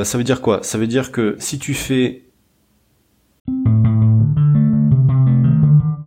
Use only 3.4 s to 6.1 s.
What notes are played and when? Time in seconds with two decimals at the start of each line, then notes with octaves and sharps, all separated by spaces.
3.48 C4
3.65 A2
3.84 A2
4.01 A2
4.19 D3
4.37 D3
4.55 A3
4.73 D3
4.91 C3
5.08 C3
5.26 A3
5.44 D#3
5.62 D3
5.80 D3